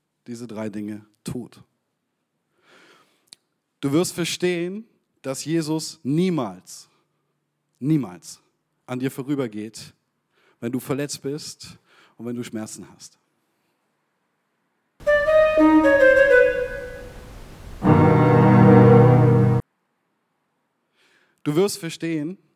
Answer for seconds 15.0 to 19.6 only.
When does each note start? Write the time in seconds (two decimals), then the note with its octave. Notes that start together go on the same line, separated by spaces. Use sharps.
15.07 D5
15.26 D#5
15.59 D#4
15.84 C#5
16.00 C5
16.16 C#5
16.30 B4
17.83 G2 B2 D#3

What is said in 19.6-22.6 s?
Du wirst verstehen,